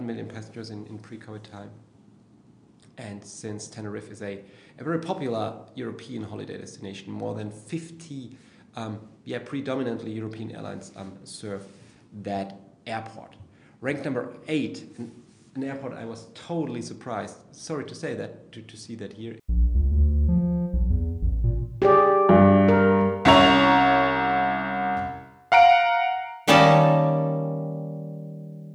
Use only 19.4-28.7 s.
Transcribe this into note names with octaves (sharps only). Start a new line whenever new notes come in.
A#1
C#2
D2
F3
B1
E2
A1
A#2
G4 G#4 D5
G2
A#4
C2 C#4 E4 C#5 A#5 F7
F5 F#5 A#5 D7
D#3 G3 A#3 C#4 D#4 A5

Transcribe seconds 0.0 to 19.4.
million passengers in, in pre COVID time. And since Tenerife is a, a very popular European holiday destination, more than 50 um, yeah, predominantly European airlines um, serve that airport. Ranked number eight, an, an, airport I was totally surprised, sorry to say that, to, to see that here.